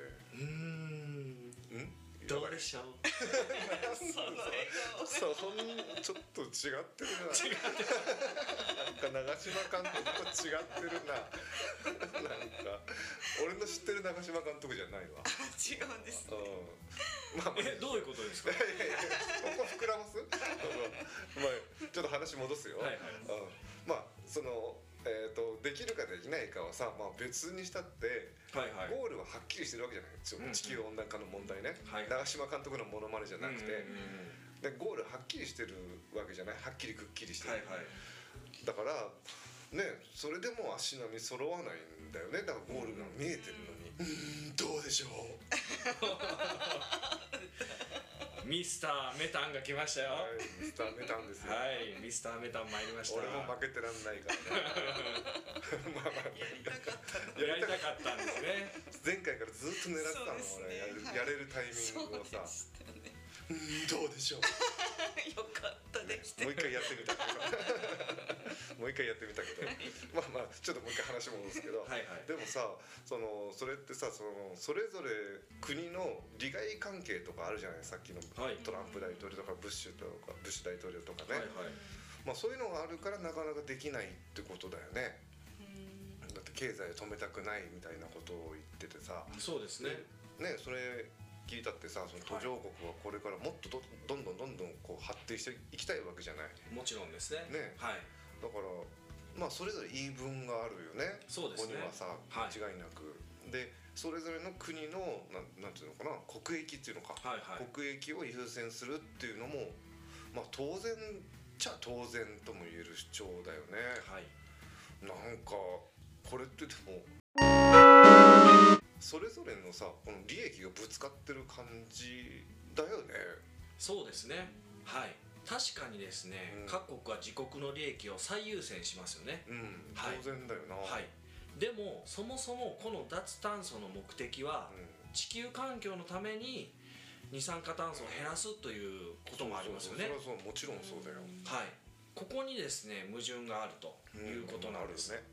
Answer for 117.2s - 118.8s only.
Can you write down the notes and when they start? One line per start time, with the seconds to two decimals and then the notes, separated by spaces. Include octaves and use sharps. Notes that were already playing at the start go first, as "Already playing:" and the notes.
117.38 C2 C#4 A#5
117.73 B4 E6
118.04 G3 G#3 D#4
118.46 D#6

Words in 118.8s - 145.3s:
それぞれのさこの利益がぶつかってる感じだよね。そうですね。はい確かにですね、うん。各国は自国の利益を最優先しますよね。うんはい。当然だよな。はい。でもそもそもこの脱炭素の目的はうん。地球環境のために二酸化炭素を減らすということもありますよね。そうそれはそうもちろんそうだよ。はい。ここにですね矛盾があるということなんです、ね。